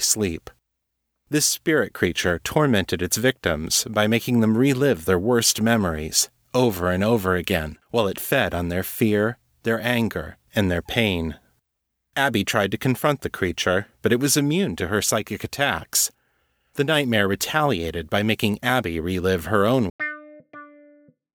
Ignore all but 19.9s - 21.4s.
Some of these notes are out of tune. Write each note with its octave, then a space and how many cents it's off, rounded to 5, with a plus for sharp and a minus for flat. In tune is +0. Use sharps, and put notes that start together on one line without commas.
D4 +40
D4 -5